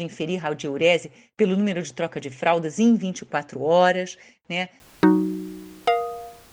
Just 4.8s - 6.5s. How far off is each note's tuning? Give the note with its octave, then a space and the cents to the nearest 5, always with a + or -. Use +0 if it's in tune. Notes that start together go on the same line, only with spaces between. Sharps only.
F#3 +15 D#4 +0 F#4 +0
A#4 +20 F5 +0 D#6 +0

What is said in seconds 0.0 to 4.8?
inferir radiurese pelo número de troca de fraldas em 24 horas. Né?